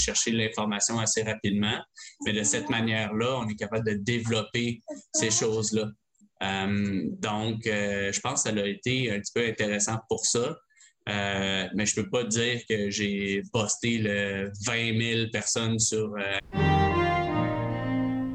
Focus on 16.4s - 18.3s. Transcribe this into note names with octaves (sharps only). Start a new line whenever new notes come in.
F2 D#3 G3 G4
F4
A#2 F3 D#4
C4